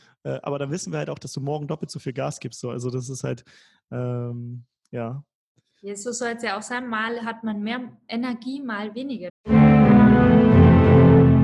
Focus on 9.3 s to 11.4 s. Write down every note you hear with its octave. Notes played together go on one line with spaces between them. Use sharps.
D2 D3 A3 C4
C2 B2 G#3 B3
F2 E3 A3
F2 C3 E3
F2 C3 E3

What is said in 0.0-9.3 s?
Äh, aber dann wissen wir halt auch, dass du morgen doppelt so viel Gas gibst. So. Also das ist halt, ähm, ja. Ja, so soll es ja auch sein. Mal hat man mehr Energie, mal weniger.